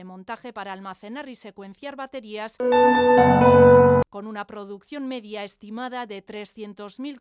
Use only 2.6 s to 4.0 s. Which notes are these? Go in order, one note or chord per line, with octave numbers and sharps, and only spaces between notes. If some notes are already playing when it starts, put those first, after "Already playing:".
Already playing: B3
A5
B3
A5
F#1 F#5
B4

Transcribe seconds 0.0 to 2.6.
montaje para almacenar y secuenciar baterías